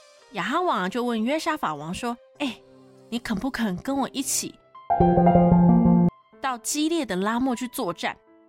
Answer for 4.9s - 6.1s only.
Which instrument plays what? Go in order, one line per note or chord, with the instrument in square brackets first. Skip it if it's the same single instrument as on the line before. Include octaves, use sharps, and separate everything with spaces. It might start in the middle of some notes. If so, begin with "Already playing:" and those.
Already playing: [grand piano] F5 G5 G#5
[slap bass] F3 [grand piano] G5
[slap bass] F3 [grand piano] G5
[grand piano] F5
[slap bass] F3
F3
A#3
F3